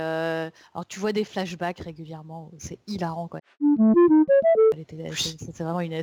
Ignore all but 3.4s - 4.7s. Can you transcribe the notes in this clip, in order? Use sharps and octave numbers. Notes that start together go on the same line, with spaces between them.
D4
A3
F4
D#4
C#5
E5
A4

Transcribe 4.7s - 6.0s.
Elle était. C'était vraiment une.